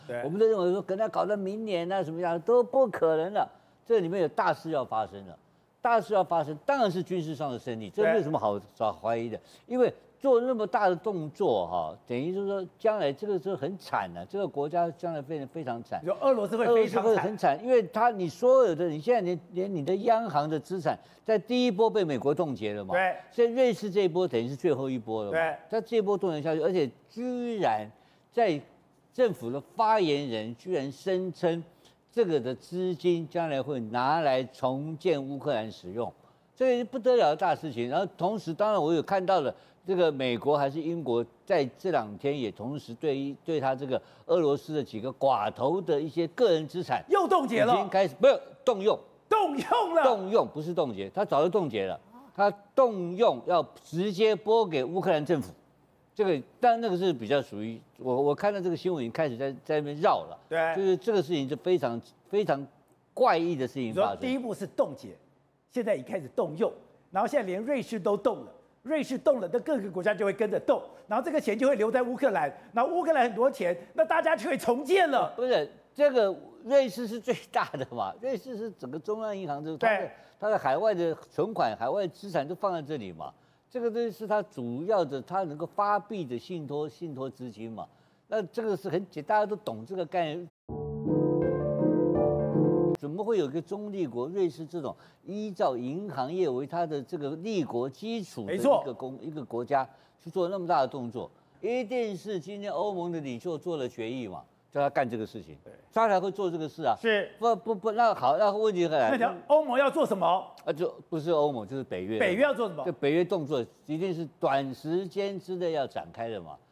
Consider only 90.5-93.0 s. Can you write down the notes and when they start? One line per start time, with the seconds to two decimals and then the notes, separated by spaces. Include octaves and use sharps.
90.69 D2
91.05 D3 F3 B3 D#4
91.42 D2 C5
91.60 D5
91.78 D3 F3 B3 D#4 C5
91.96 B4
92.15 D2 D5
92.39 C5
92.51 D3 F3 B3 D#4
92.64 C5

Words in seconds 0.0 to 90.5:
对，我们都认为说，可能搞到明年啊什么样都不可能了，这里面有大事要发生了，大事要发生，当然是军事上的胜利，这没有什么好找怀疑的，因为。做那么大的动作哈，等于就是说，将来这个是很惨的，这个国家将来变得非常惨。就俄罗斯会非常惨，很惨，因为他你所有的，你现在连连你的央行的资产，在第一波被美国冻结了嘛？对。所以瑞士这一波等于是最后一波了嘛？对。他这一波冻结下去，而且居然在政府的发言人居然声称，这个的资金将来会拿来重建乌克兰使用，这个是不得了的大事情。然后同时，当然我有看到了这个美国还是英国在这两天也同时对于对他这个俄罗斯的几个寡头的一些个人资产又冻结了，已经开始不是动用，动用了，动用不是冻结，他早就冻结了，他动用要直接拨给乌克兰政府。这个，但那个是比较属于我，我看到这个新闻已经开始在在那边绕了。对，就是这个事情是非常非常怪异的事情发生。第一步是冻结，现在已开始动用，然后现在连瑞士都动了，瑞士动了，那各个国家就会跟着动，然后这个钱就会留在乌克兰，然后乌克兰很多钱，那大家就会重建了。不是，这个瑞士是最大的嘛？瑞士是整个中央银行，就是它的它的海外的存款、海外资产都放在这里嘛。这个东西是它主要的，它能够发币的信托信托资金嘛？那这个是很简，大家都懂这个概念。